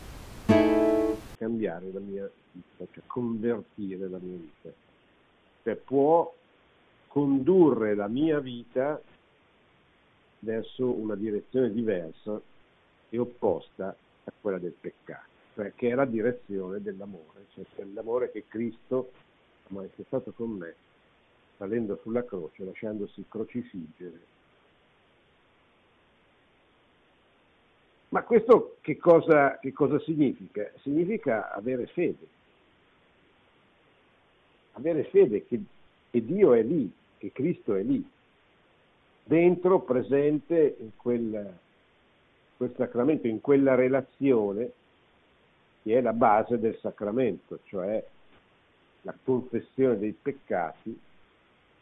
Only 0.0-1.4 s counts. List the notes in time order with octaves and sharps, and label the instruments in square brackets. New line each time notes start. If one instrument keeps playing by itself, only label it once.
[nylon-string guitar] A3 D#4 E4 G#4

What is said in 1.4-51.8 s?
cambiare la mia vita, cioè convertire la mia vita. Cioè può condurre la mia vita verso una direzione diversa e opposta a quella del peccato, cioè che è la direzione dell'amore, cioè l'amore che Cristo manifestato con me, salendo sulla croce, lasciandosi crocifiggere. Ma questo che cosa, che cosa significa? Significa avere fede. Avere fede che, che Dio è lì, che Cristo è lì, dentro, presente in quel quel sacramento in quella relazione che è la base del sacramento, cioè la confessione dei peccati,